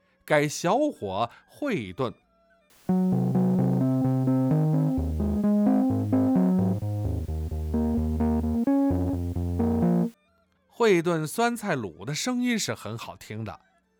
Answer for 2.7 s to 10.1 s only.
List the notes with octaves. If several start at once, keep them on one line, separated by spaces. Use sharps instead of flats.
F#3
C3
F#3
C3
C4
C3
C4
D#3
C4
D#2
G#3
G#3
C4
G#2
C4
F#3
G#2
G#2
D#2
D#2
D#2
A#3
D#2
A#3
A#3
C#4
F2
F2
F2
A#3
F3